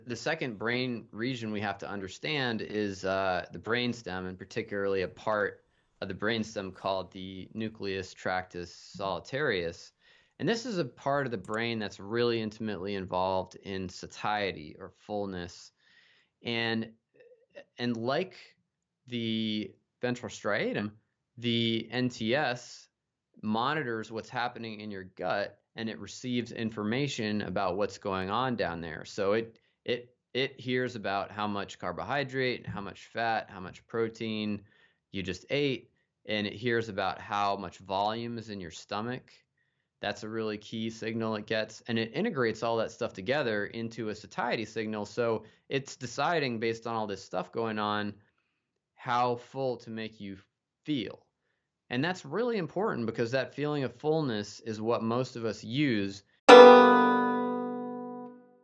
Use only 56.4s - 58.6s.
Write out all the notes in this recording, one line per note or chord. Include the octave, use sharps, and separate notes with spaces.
D3 G3 A#3 B3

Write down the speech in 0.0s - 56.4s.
the second brain region we have to understand is uh, the brainstem, and particularly a part of the brainstem called the nucleus tractus solitarius. And this is a part of the brain that's really intimately involved in satiety or fullness. And and like the ventral striatum, the NTS monitors what's happening in your gut and it receives information about what's going on down there. So it it it hears about how much carbohydrate, how much fat, how much protein you just ate, and it hears about how much volume is in your stomach that's a really key signal it gets, and it integrates all that stuff together into a satiety signal. So it's deciding based on all this stuff going on how full to make you feel. And that's really important because that feeling of fullness is what most of us use